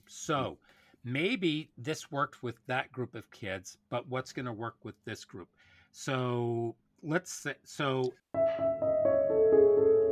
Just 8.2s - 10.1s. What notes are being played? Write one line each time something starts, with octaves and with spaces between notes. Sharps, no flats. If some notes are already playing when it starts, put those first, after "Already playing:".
E5
E5
D#5
C#5
A4
G#4
A4